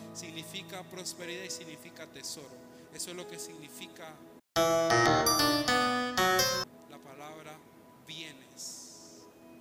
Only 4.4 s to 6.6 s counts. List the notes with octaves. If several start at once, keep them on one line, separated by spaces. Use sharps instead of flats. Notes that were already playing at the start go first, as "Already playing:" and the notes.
E3
A#2
D#2
D6
D4
B3
F#3
C5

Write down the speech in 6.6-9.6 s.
la palabra bienes.